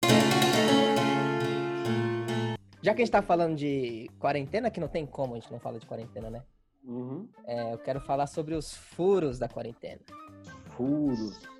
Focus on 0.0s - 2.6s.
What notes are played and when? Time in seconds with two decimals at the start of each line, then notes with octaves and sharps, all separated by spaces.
0.03 F4
0.08 C#3 A3 D#4
0.20 F4
0.31 F#4
0.42 F4
0.53 C#3 A3 D#4
0.68 C#4
0.96 C#3 A3 F4
1.40 C#3 A3
1.85 A#2 A3
2.28 A#2 A3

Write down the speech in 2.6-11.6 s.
Já que a gente tá falando de quarentena, que não tem como a gente não fala de quarentena, né? Uhum. É, eu quero falar sobre os furos da quarentena. Furos.